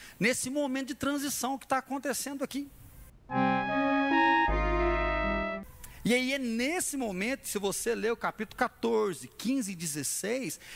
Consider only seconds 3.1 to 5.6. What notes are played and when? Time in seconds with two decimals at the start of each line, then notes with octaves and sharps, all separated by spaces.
3.31 C3 G3 C4 G#5
3.69 C#4 D#5
4.11 E4 A#5
4.48 G#1 D#4 F4
4.79 E5
5.24 G3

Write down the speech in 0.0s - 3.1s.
nesse momento de transição que está acontecendo aqui.